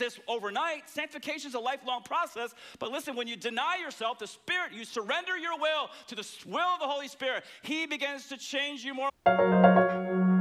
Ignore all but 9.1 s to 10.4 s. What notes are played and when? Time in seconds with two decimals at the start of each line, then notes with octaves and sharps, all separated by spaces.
9.26 F#3 C#5 F5
9.39 A#4 C#5
9.52 C5 D#5
9.64 C#5 F5
9.76 C#5 F5